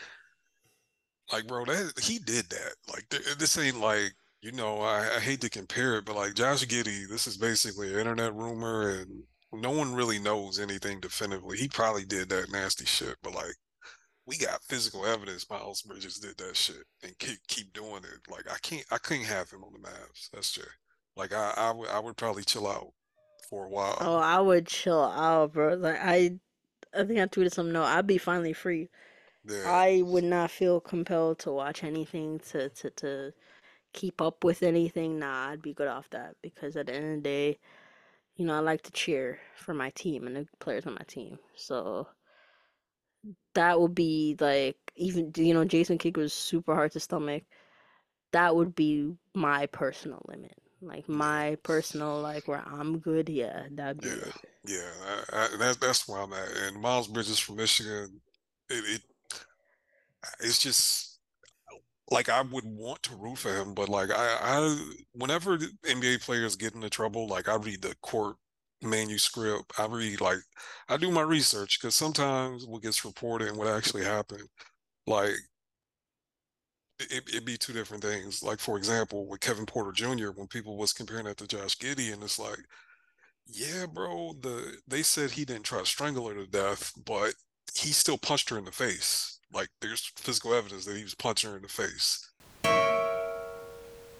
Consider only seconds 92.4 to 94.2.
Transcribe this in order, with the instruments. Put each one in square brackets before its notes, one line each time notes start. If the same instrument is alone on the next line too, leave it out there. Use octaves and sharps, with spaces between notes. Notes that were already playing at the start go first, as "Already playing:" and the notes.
[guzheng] A#4 C#5 E5 G5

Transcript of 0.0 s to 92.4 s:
like, bro, that he did that. Like, th this ain't like, you know, I, I hate to compare it, but like Josh Giddey, this is basically an internet rumor, and no one really knows anything definitively. He probably did that nasty shit, but like, we got physical evidence Miles Bridges did that shit and keep keep doing it. Like, I can't, I couldn't have him on the Mavs. That's true. Like, I, I would, I would probably chill out for a while. Oh. I would chill out, bro. Like I I think I tweeted something. No, I'd be finally free. Yeah, I would not feel compelled to watch anything to to to keep up with anything. Nah, I'd be good off that because at the end of the day, you know, I like to cheer for my team and the players on my team. So that would be like even you know Jason Kidd was super hard to stomach. That would be my personal limit. Like my personal like where I'm good, yeah, that'd be yeah, it. yeah. I, I, that's that's where I'm at. And Miles Bridges from Michigan, it, it it's just like I would want to root for him, but like I, I whenever NBA players get into trouble, like I read the court manuscript. I read like I do my research because sometimes what gets reported and what actually happened, like it, it'd be two different things. Like for example, with Kevin Porter Jr., when people was comparing that to Josh Giddey, and it's like, yeah, bro, the they said he didn't try to strangle her to death, but he still punched her in the face. Like there's physical evidence that he was punching her in the face,